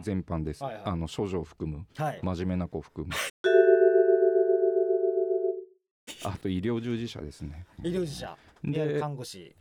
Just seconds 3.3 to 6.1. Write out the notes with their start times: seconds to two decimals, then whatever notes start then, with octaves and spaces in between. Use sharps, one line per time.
3.44 F#4 G4 A4 E5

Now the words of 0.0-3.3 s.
全般です、はいはい。あの処女を含むはい。真面目な子を含む。